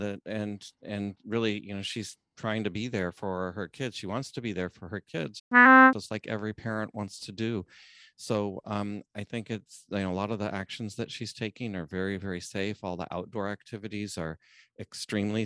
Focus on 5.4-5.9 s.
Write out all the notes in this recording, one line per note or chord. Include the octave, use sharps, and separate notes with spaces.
B3
C4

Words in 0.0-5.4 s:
that and and really, you know, she's trying to be there for her kids. She wants to be there for her kids,